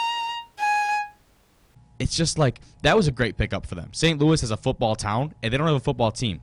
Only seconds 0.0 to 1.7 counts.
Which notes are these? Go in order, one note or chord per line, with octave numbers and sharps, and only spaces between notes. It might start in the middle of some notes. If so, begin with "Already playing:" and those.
Already playing: A#5
G#5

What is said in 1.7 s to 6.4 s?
it's just like that was a great pickup for them. St. Louis is a football town, and they don't have a football team.